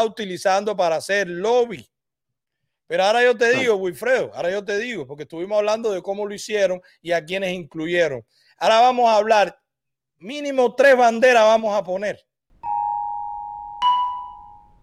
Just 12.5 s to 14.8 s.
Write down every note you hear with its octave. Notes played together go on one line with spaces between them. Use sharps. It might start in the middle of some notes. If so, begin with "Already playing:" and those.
G#5 A#5
B5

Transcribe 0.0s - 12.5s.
utilizando para hacer lobby. Pero ahora yo te digo, Wilfredo, ahora yo te digo, porque estuvimos hablando de cómo lo hicieron y a quienes incluyeron. Ahora vamos a hablar, mínimo tres banderas vamos a poner.